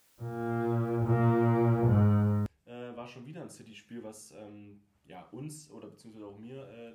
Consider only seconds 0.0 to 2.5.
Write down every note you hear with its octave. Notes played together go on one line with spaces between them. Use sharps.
A#2
A#2
G#2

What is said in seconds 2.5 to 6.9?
äh, war schon wieder ein City-Spiel, was ähm, ja, uns oder beziehungsweise auch mir äh,